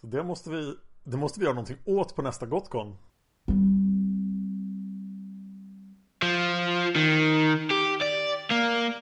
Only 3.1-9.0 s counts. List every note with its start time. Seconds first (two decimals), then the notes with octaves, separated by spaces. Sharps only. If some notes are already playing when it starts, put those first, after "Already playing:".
3.48 G3 C4
6.22 F3
6.96 D#3
7.71 G4
8.02 D5
8.51 A#3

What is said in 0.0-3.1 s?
Så det måste vi Det måste vi göra någonting åt på nästa Gotcon.